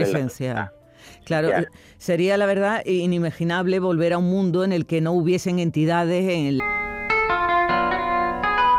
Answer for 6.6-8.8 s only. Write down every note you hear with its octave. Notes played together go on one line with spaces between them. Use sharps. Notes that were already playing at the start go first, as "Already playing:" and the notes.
Already playing: G3 A#3 G#4
A4
F4
F4
F#3 B3 D4 F4
F#4
F4
G#4
B4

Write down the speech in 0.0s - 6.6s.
Esencial. En la Claro, sería la verdad inimaginable volver a un mundo en el que no hubiesen entidades en